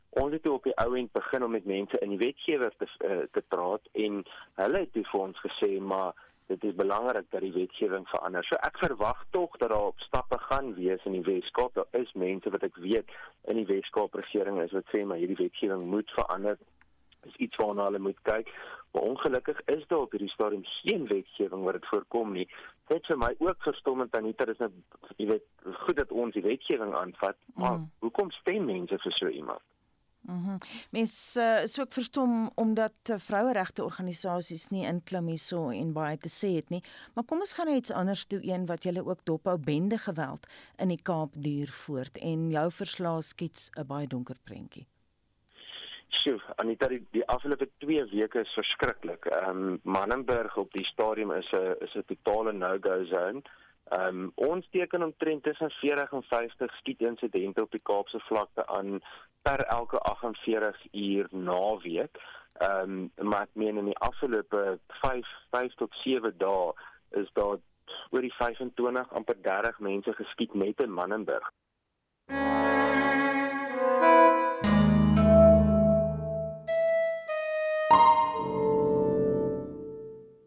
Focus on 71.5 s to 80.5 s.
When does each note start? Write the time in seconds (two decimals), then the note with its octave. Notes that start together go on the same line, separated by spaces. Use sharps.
72.31 D2 C#4
73.68 B3 C5
74.01 E4 B4
74.64 D#2 G#3 D5 A#5
75.16 A3
76.68 E5
77.29 D#5
77.91 A#5 C6
78.36 F#1 C2 C3 D4 A4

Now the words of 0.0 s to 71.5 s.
ons het op die ou end begin om met mense in die wetgewer te uh, te praat en hulle het vir ons gesê maar dit is belangrik dat die wetgewing verander so ek verwag tog dat daar op stappe gaan wees in die Weskaap daar is mense wat ek weet in die Weskaap regering is wat sê maar hierdie wetgewing moet verander is iets waarna hulle moet kyk. Maar ongelukkig is daar op hierdie stadium geen wetgewing wat dit voorkom nie. Dit vir my ook verstommend aan dit is net jy weet goed dat ons die wetgewing aanvat, maar mm. hoekom stem mense vir so iemand? Mhm. Mm Mens uh, is ook verstom omdat uh, vroueregte organisasies nie inklim hierso en baie te sê het nie. Maar kom ons gaan net iets anders toe een wat julle ook dophou bende geweld in die Kaap duur voort en jou verslae skets 'n baie donker prentjie. Sjoe, Anita, die, die afgelope 2 weke is verskriklik. Ehm um, Mannenberg op die stadium is 'n is 'n totale no-go zone. Ehm um, ons teken omtrent tussen 40 en 50 skietinsidente op die Kaapse vlakte aan per elke 48 uur naweek. Ehm um, maar ek meen in die afgelope 5 5 tot 7 dae is daar oor die 25 amper 30 mense geskiet net in Mannenberg.